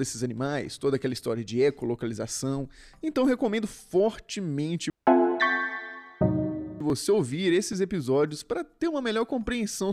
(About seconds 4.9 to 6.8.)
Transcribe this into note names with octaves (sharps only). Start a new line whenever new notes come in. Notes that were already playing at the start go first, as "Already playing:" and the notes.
C4 F4 A4 E5 F#5 G#5
C#6 G6 A6 B6
E2 A2 C3 F#3 D#4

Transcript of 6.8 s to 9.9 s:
você ouvir esses episódios para ter uma melhor compreensão